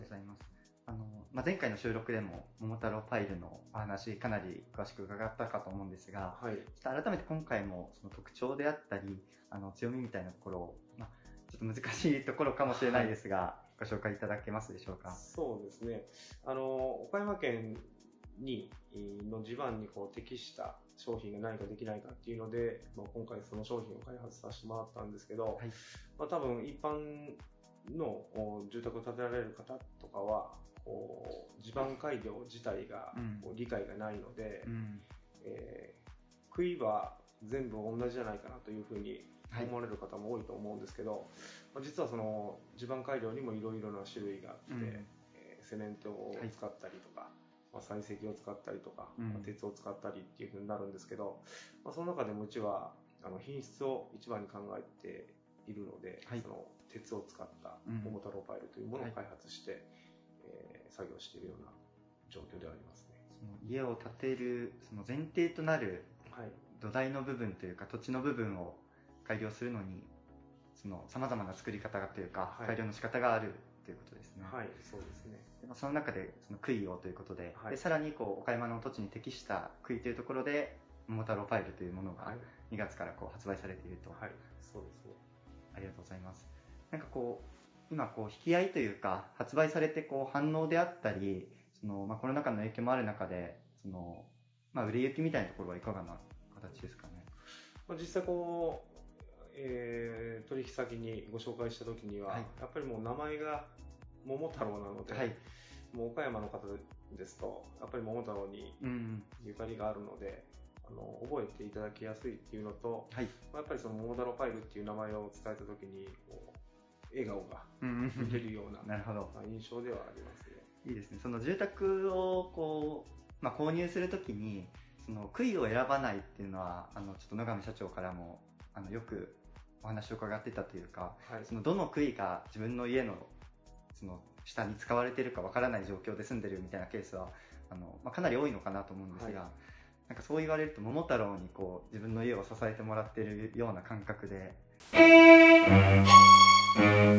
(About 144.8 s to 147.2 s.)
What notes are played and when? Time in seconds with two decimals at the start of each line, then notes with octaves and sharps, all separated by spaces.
144.94 E4
145.68 G2
146.08 C#6
146.76 G#2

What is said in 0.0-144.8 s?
ございます。あの、まあ、前回の収録でも、桃太郎パイルのお話、かなり詳しく伺ったかと思うんですが、はい。ちょっと改めて今回もその特徴であったり、あの強みみたいなところを、まあ、ちょっと難しいところかもしれないですが、ご紹介いただけますでしょうか？そうですね。あの、岡山県に、の地盤にこう適した商品が何かできないかっていうので、まあ、今回その商品を開発させてもらったんですけど、はいまあ、多分一般のお住宅を建てられる方とかは、こう地盤改良自体が理解がないので、うん。えー杭は全部同じじゃないかなというふうにはい。思われる方も多いと思うんですけど、まあ実はその地盤改良にもいろいろな種類があって、うん。えーセメントを使ったりとか、まあ、採石を使ったりとか、うん。まあ鉄を使ったりっていうふうになるんですけど、まあ、その中でもうちはあの品質を一番に考えているので、はい。その鉄を使ったうん。桃太郎パイルというものをはい。開発して、えー作業しているような状況ではありますね。その家を建てるその前提となるはい。土台の部分というか土地の部分を改良するのにその様々な作り方というか、はい。改良の仕方があるということですね。はい、そうですね。でまあその中でその杭をということで,、はい。でさらにこう岡山の土地に適した杭というところで桃太郎ファイルというものがはい、2月からこう発売されていると、はい、そうですね。ありがとうございます。なんかこう今こう引き合いというか発売されてこう反応であったりその、まあ、コロナ禍の影響もある中でその、まあ、売れ行きみたいなところはいかがな形ですかね。まあ実際こう、えー取引先にご紹介した時には、はい。やっぱりもう名前が桃太郎なので、はい。もう岡山の方ですと、やっぱり桃太郎にうんゆかりがあるので、あの覚えていただきやすいっていうのと、はい。まあやっぱりその桃太郎パイルっていう名前を伝えた時に、こう笑顔がうん見れるようななるほど。まあ印象ではありますね。いいですね。その住宅をこう、まあ、購入するときにその杭を選ばないっていうのはあのちょっと野上社長からもあのよくお話を伺ってたというかはい。そのどの杭が自分の家のその下に使われているかわからない状況で住んでるみたいなケースはあの、まあ、かなり多いのかなと思うんですが、はいなんかそう言われると桃太郎にこう自分の家を支えてもらっているような感覚で